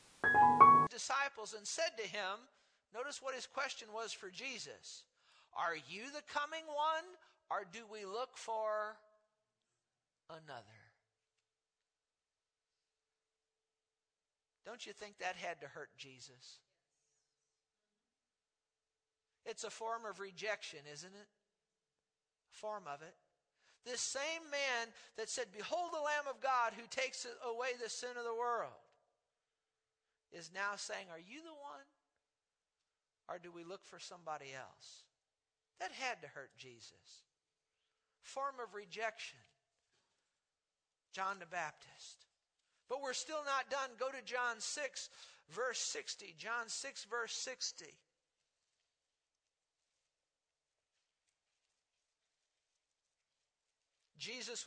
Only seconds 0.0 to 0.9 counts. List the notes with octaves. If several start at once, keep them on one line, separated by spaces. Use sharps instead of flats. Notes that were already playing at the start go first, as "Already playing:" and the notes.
G#6
G#5
B5
C#6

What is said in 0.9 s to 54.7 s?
disciples and said to him, Notice what his question was for Jesus Are you the coming one, or do we look for another? Don't you think that had to hurt Jesus? It's a form of rejection, isn't it? Form of it. This same man that said, Behold the Lamb of God who takes away the sin of the world, is now saying, Are you the one? Or do we look for somebody else? That had to hurt Jesus. Form of rejection. John the Baptist. But we're still not done. Go to John 6, verse 60. John 6, verse 60. Jesus